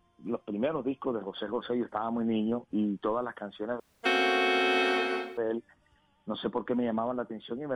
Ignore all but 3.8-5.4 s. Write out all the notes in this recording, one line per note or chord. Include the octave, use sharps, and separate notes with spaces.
A3 A#3 C4 C#4 F#4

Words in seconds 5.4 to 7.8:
de él, no sé por qué me llamaban la atención y me